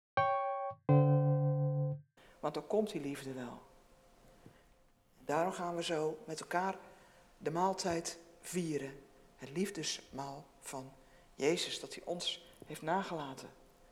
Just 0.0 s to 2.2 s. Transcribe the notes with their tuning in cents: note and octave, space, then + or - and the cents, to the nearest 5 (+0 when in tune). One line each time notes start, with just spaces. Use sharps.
C#5 +5 G5 +0 C#6 +0
D3 -30 C5 -25 G5 -35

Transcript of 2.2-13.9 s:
Want dan komt die liefde wel. Daarom gaan we zo met elkaar de maaltijd vieren. Het liefdesmaal van Jezus, dat hij ons heeft nagelaten.